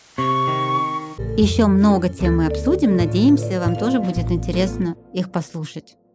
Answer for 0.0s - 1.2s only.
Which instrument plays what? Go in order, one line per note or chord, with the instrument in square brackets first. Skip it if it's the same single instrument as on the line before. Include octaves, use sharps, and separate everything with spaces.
[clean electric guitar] C3 [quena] C#6
[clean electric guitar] D#3